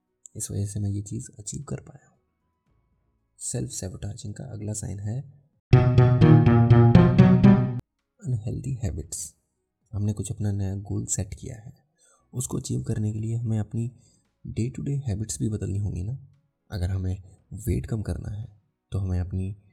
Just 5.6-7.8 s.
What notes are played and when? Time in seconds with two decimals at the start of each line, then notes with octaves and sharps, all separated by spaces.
5.73 B2
5.98 B2
6.21 A#2 D#3
6.46 A#2
6.70 A#2
6.95 B2 F3
7.18 B2 F#3
7.43 B2 G3